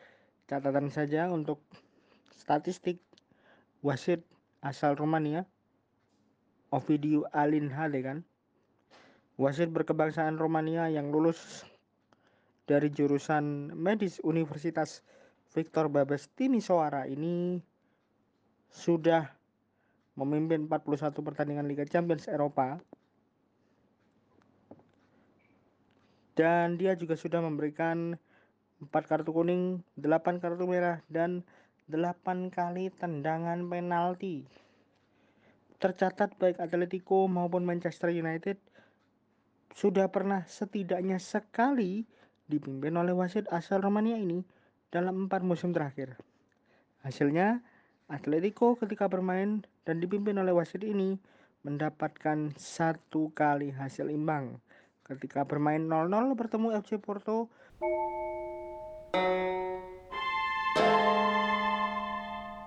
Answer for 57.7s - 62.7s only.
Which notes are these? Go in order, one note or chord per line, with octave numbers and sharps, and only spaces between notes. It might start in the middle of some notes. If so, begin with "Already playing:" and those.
F4 D#5 A5 C#7
F#3
A5 C6
G#3 A4 C5 D#5 F5